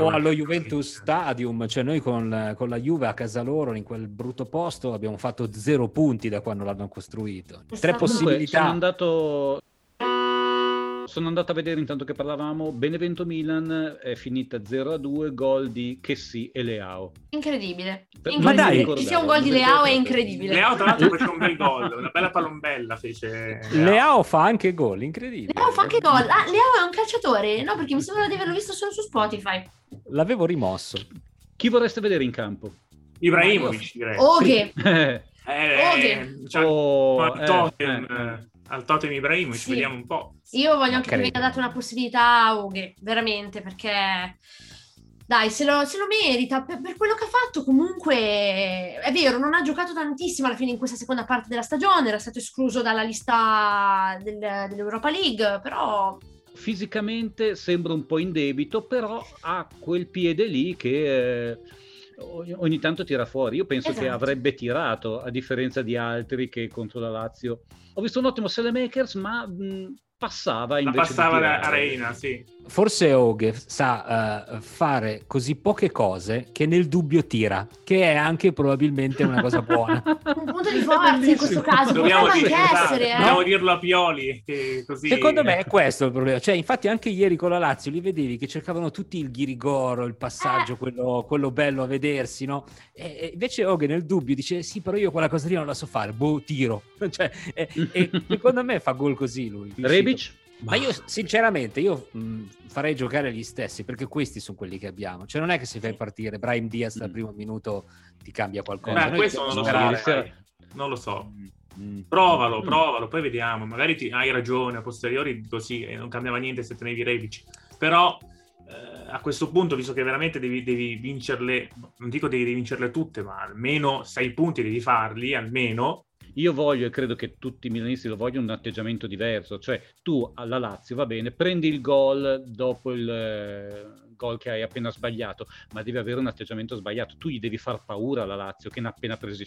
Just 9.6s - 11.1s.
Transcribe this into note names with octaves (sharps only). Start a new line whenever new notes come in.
B3 F#4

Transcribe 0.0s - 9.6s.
O allo Juventus Stadium, cioè noi con, con la Juve a casa loro, in quel brutto posto, abbiamo fatto zero punti da quando l'hanno costruito tre possibilità. Sono andato,